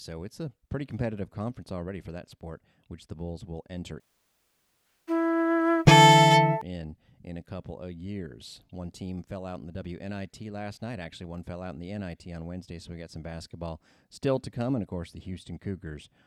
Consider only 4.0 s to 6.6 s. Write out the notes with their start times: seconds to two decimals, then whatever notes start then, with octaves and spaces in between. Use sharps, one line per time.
5.08 E4
5.87 D3 E3 A4 E5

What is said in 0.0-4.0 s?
So it's a pretty competitive conference already for that sport, which the Bulls will enter